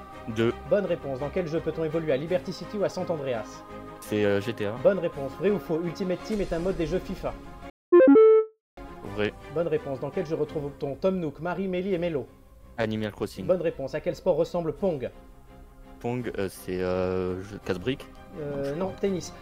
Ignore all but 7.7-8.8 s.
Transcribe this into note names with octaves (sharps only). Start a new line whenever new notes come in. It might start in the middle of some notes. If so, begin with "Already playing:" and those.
F4
C5
C#4
A4